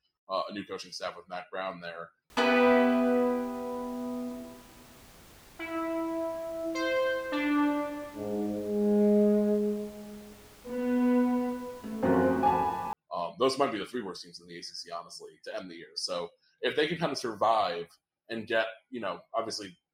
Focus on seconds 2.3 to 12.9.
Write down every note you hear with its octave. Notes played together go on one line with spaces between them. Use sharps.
B3 E4 G4 B4
E4
C5
D4
G#2
G#3
B3
A3
F#2 F3 C4 F#4 A#4
D2
G#5 A5 B5 D6